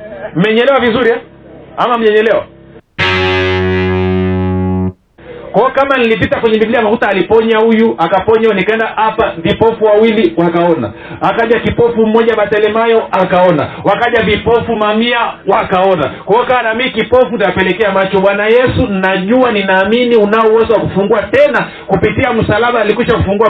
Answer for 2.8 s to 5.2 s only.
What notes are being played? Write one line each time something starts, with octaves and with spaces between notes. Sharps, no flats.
F#2 F#3